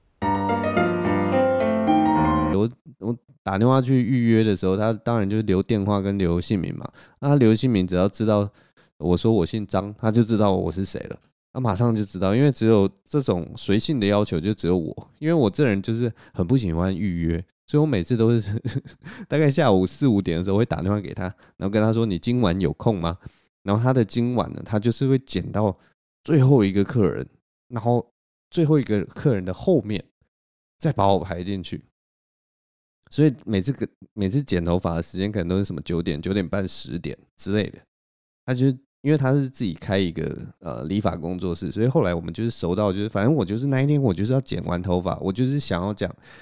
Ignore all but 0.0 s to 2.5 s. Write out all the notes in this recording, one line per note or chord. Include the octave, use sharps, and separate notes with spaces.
G2 A#5
A#5
A#3 F5
D#5
F3 F5
G2
C4
A3
D#3 G5
A#5
D#2
C6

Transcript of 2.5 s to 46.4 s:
我我打电话去预约的时候，他当然就是留电话跟留姓名嘛。那他留姓名，只要知道我说我姓张，他就知道我是谁了。他马上就知道，因为只有这种随性的要求就只有我，因为我这人就是很不喜欢预约，所以我每次都是大概下午四五点的时候会打电话给他，然后跟他说，你今晚有空吗？然后他的今晚呢，他就是会剪到最后一个客人。然后最后一个客人的后面，再把我排进去，所以每次个每次剪头发的时间可能都是什么九点、九点半、十点之类的。他就是因为他是自己开一个呃理发工作室，所以后来我们就是熟到就是，反正我就是那一天我就是要剪完头发，我就是想要讲，